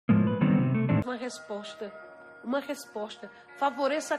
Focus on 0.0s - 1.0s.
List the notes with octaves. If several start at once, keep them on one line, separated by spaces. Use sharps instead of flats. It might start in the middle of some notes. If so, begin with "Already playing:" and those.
A2 F3 G#3 A#3
B4
D3 D#3 F#3 G3 B3 C4
C3
A3
A2 D#3 E3 G#3 C4 D4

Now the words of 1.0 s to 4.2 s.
uma resposta. Uma resposta. Favoreça